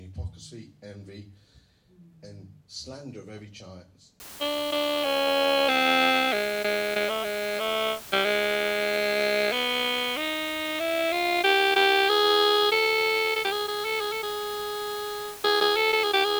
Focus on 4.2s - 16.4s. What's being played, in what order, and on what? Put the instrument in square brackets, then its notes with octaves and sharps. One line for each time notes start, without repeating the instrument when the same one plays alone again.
[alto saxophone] D4
D4
C#4
C4
G#3
G#3
G#3
A3
G#3
A3
G3
G#3
B3
D#4
E4
F4
G4
G4
G#4
A4
A4
G4
G#4
G#4
A4
G#4
A4
G#4
G#4
G#4
A4
A4
G#4
G4
G#4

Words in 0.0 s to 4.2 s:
hypocrisy, envy, and slander of every, child,